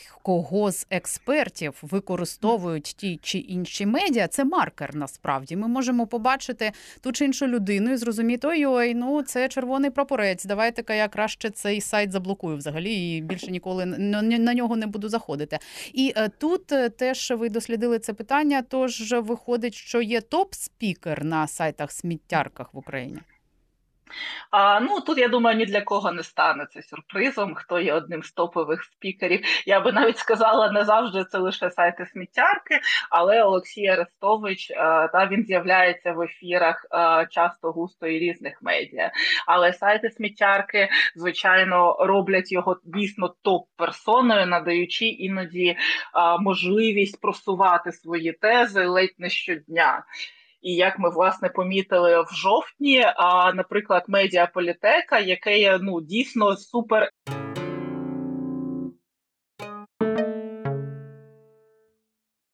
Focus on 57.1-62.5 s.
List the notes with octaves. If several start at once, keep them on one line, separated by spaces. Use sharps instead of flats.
A2 C#3
F2 D3 F#3
G#3 D#5
A3
A#3 D#5
C#3